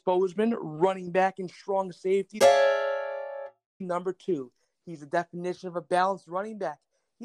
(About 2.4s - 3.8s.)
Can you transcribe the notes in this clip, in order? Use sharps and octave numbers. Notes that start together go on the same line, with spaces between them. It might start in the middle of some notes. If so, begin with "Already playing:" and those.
G#4 C#5 D5 E5 F5 A5